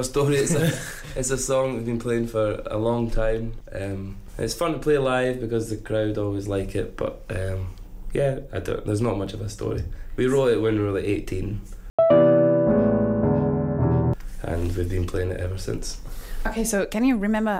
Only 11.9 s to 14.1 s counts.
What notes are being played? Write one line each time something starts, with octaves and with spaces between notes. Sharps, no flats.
E5
C3 E3 B3 E4 D5
A1 A2 G#3 B3
E2 D3 G#3
E1 E2 C3 E3